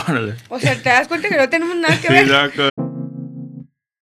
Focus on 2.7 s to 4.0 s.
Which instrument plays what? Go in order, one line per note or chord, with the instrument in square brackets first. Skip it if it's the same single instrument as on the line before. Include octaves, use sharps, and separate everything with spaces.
[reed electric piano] C#3 E3 A#3 C4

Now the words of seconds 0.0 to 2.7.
O sea, te das cuenta que no tenemos nada que ver.